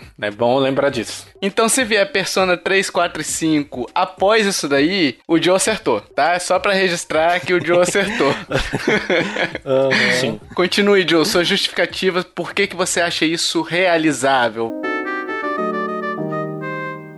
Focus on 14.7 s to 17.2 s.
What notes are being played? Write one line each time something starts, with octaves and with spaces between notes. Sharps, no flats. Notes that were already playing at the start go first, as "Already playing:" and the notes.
Already playing: C4 D#4
D4 F#4 A4
G4
D#4 G4 A4
D4 F#4 D5
F#3 A3 D#5
D5
D#5
D5
D#3 G3
D#5
C5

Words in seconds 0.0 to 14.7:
É, é bom lembrar disso. Então, se vier Persona 3, 4 e 5 após isso daí, o Joe acertou, tá? É só para registrar que o Joe acertou. uhum. Sim. Continue, Joe, suas justificativas, por que, que você acha isso realizável?